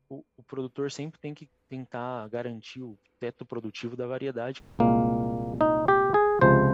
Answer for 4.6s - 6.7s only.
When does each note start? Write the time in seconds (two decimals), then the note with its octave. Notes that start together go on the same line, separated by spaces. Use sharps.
4.79 C2 A#2 G#3 A#3
5.61 D#4
5.88 G4
6.14 G#4
6.41 C#2 C3 F3 G#3 C5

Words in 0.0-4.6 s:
o, o, produtor sempre tem que tentar garantir o teto produtivo da variedade